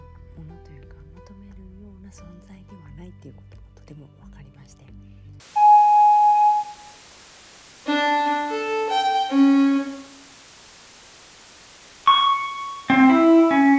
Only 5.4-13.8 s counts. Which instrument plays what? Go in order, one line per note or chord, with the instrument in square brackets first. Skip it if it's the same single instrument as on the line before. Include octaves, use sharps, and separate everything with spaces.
[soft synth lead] G#5
[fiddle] D4
A4
G5
C#4
[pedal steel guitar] C#6
C4
E4
C#4